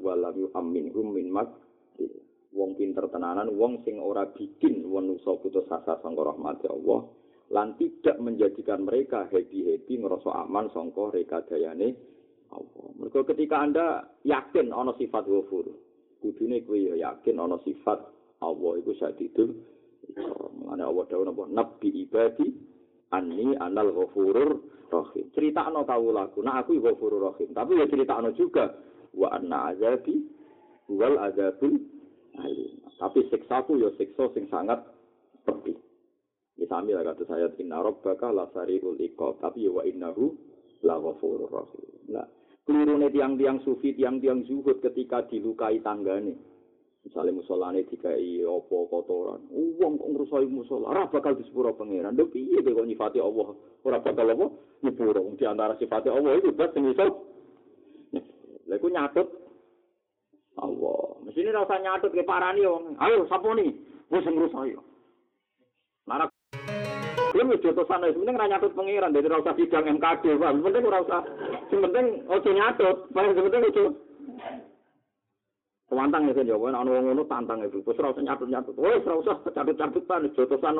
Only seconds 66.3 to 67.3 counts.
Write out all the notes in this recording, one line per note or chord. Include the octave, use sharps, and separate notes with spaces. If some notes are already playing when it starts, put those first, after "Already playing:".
C#3
G#3
C#4
D#3
B4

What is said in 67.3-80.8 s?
gelem wis jotosan wis penting ora nyatut pangeran, dadi ora usah sidang MKD, Pak. Penting ora usah. Sing penting ojo nyatut, paling penting ojo Kewantang ya kan ya, ana wong ngono tantang itu. Wis ora usah nyatut-nyatut. Wis ora usah catut-catutan jotosan